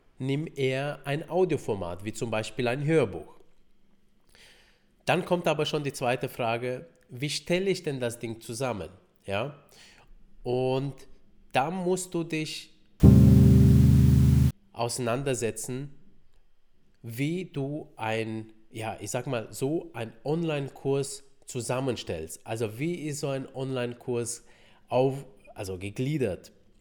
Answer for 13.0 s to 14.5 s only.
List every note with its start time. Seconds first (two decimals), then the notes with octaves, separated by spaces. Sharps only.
13.03 D#2 A2 C3 G3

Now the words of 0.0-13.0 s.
nimm eher ein Audioformat, wie zum Beispiel ein Hörbuch. Dann kommt aber schon die zweite Frage, wie stelle ich denn das Ding zusammen? Ja? Und da musst du dich